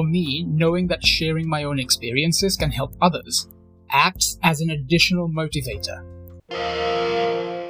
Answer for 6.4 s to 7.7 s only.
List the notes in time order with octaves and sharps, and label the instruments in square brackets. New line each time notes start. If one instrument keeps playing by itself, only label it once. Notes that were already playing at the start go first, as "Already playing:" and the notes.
[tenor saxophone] F3 [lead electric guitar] F4 D#5 [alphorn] A#4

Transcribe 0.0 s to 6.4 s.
me, knowing that sharing my own experiences can help others acts as an additional motivator,